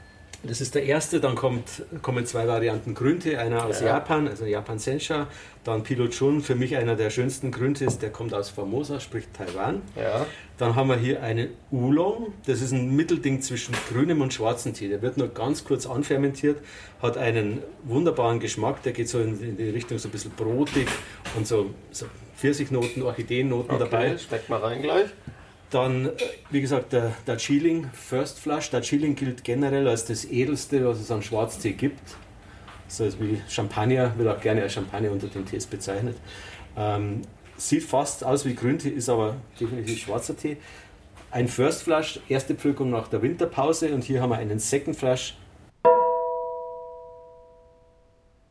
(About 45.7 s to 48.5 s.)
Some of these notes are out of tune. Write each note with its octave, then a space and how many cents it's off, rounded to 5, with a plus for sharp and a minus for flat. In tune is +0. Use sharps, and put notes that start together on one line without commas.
B4 +0 E5 +0 B5 -30